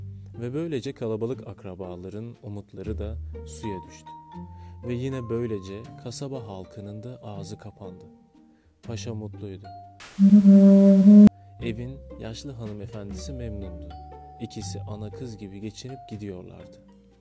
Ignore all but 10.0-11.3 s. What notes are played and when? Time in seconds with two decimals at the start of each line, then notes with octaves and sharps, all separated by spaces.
10.19 G3
10.31 G#3
10.43 G3
11.04 G#3